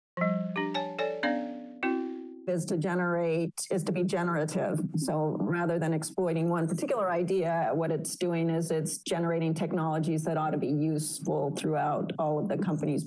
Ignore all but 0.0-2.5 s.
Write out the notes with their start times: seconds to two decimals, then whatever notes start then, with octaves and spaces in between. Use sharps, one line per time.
0.17 F3 G3
0.56 D4 G4
0.74 C#5 G#5 A5
0.99 A4 C#5 D5 G#5
1.23 B3 C#4 D4 D5 F5
1.83 C4 E4 F#4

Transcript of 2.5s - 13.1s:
is to generate is to be generative. So rather than exploiting one particular idea, what it's doing is it's generating technologies that ought to be useful throughout all of the company's